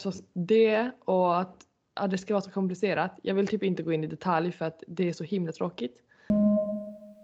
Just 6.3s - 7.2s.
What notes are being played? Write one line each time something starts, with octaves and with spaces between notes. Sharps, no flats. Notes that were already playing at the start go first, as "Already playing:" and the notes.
Already playing: G#3